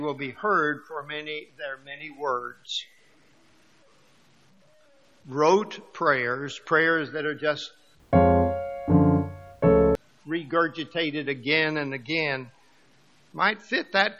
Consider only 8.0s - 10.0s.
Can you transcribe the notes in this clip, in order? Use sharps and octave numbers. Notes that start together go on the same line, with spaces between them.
F2 F3 G#3 C#5 F5
F#2 D3 F3
C#2 C#3 F3 A3 A4 C#5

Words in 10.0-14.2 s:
regurgitated again and again, might fit that